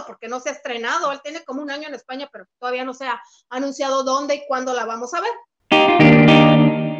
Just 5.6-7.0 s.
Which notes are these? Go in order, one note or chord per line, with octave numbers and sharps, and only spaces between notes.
D#4 G4
F4
D#3 A#3 D4 D#4 G4
D#4 G4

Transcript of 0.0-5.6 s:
porque no se ha estrenado, él tiene como un año en España, pero todavía no se ha anunciado dónde y cuándo la vamos a ver.